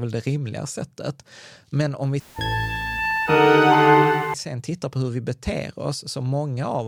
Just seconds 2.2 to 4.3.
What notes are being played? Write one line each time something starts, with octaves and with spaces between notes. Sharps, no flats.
A1 A5 G#6
D3 D#3 D#4 G4 A4 A#4 F#5 D#6
A5 C6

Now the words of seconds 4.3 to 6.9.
sen tittar på hur vi beter oss, så många av